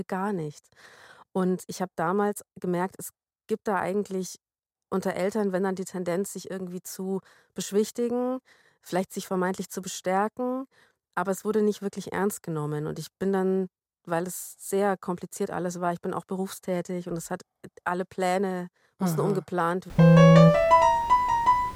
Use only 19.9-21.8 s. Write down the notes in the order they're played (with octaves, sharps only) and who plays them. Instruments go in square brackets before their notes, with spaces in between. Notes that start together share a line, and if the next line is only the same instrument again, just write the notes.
[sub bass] E3 [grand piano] C5
[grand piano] C#5
D5
E5
B5
A#5
B5
A#5
B5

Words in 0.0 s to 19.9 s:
gar nicht. Und ich habe damals gemerkt, es gibt da eigentlich unter Eltern, wenn dann die Tendenz, sich irgendwie zu beschwichtigen, vielleicht sich vermeintlich zu bestärken, aber es wurde nicht wirklich ernst genommen. Und ich bin dann weil es sehr kompliziert alles war. Ich bin auch berufstätig und es hat alle Pläne mussten mhm. umgeplant